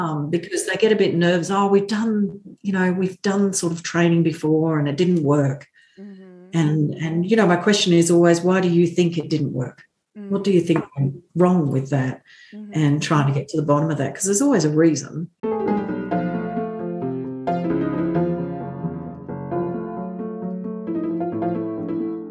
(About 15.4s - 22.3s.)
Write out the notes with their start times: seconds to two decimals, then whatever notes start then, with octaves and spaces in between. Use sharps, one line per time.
15.43 A3 A4
15.51 G#4
15.60 G4
15.65 B1 G#3 G#4
15.77 G3 G4
15.88 B1
16.11 B1 F3 F4
16.34 A3
16.57 A3
16.79 F3
17.02 C3
17.24 C3
17.47 F3 F4
17.64 E4
17.70 C#2
17.81 D#4
17.92 F3 D#4
17.98 E4
18.15 E2 F3 F4
18.38 C#3
18.60 F#1
18.83 E2
19.05 F#1
19.29 F#1
19.51 C2 F3 F4
19.74 A3
19.96 F#3
20.19 A3
20.42 F#3
20.64 A3
20.87 F3 E4
20.95 D#4
21.03 E4
21.09 F3
21.20 F4
21.32 A2 E4
21.42 F3 F4
21.55 A3 E4
21.77 A#1
21.88 E4
22.00 A3